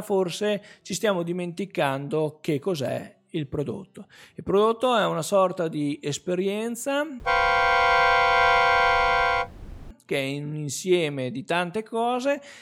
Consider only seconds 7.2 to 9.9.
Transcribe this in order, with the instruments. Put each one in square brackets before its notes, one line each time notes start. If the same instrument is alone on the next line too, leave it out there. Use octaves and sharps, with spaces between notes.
[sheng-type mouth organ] B4 C5 F5 G5 C#6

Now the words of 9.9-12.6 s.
che è un insieme di tante cose